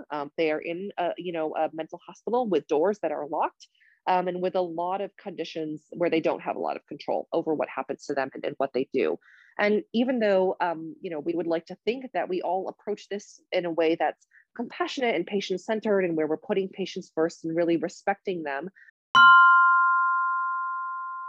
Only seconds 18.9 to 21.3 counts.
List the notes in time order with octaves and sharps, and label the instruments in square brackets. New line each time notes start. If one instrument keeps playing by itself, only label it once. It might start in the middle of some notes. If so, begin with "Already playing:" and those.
[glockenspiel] C6 F6